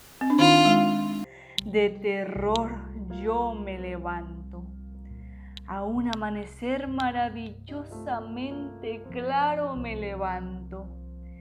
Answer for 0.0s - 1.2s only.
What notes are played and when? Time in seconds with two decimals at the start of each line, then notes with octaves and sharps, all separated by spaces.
0.21 C4
0.30 D4
0.39 D#3 D#4 F4
0.65 G#3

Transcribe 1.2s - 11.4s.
de terror, yo me levanto. A un amanecer maravillosamente claro me levanto,